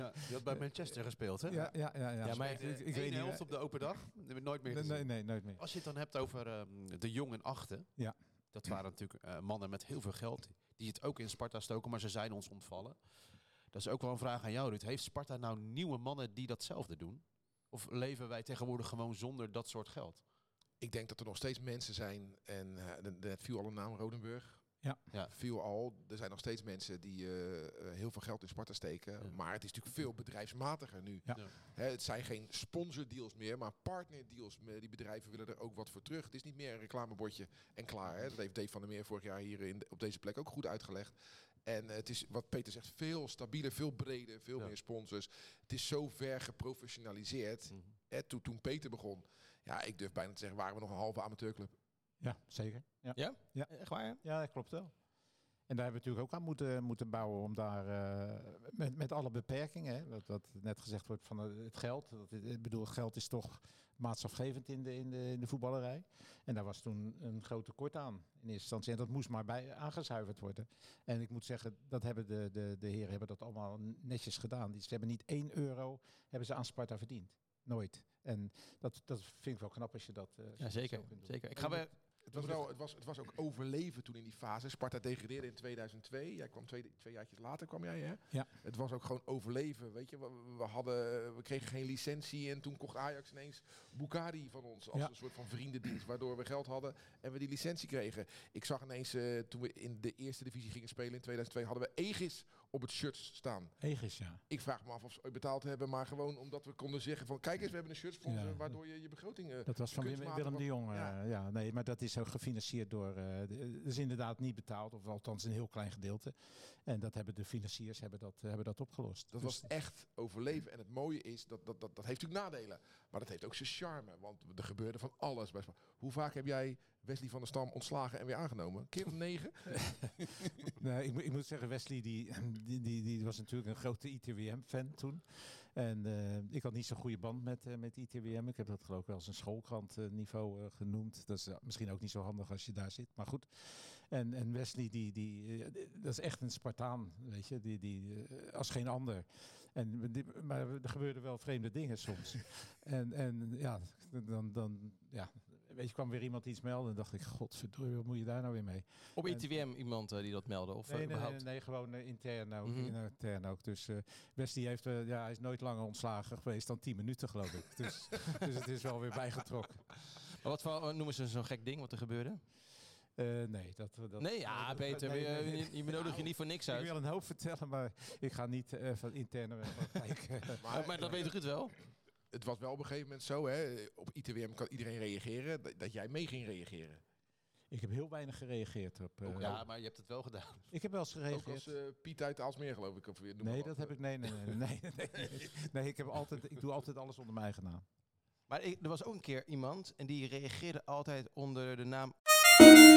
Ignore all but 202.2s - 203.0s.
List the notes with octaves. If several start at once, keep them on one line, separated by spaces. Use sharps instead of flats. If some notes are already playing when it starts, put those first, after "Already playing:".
D#5
F5
D#4 F#5
F5